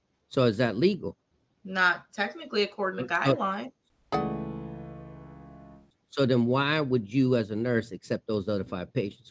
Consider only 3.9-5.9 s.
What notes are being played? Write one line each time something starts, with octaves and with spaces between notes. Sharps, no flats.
C#2 E3 A3 G#4 D5 F#5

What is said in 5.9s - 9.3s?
So then why would you, as a nurse, accept those other five patients?